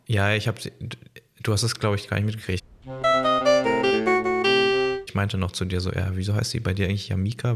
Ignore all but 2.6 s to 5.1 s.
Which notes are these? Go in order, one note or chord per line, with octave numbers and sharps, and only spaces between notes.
C3
E5
C3
D#5
C3
D5
A2 A#4
G4
A2
F#4
A2
F#4
C3 G4
C3